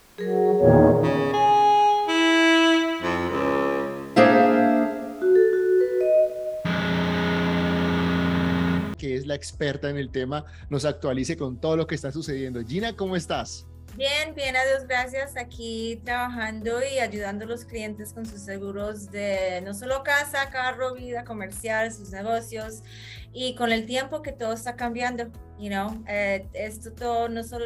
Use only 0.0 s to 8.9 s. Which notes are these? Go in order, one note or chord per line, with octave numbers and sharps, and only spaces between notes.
F#3 G#4 A#4
E2 A#2 D#3 C#5
C#3
G#4
E4
F2
C#2
A#3 D4 G#4 C5 E5 F5
F#4
A4
F#4
B4
D#5
F2 G#3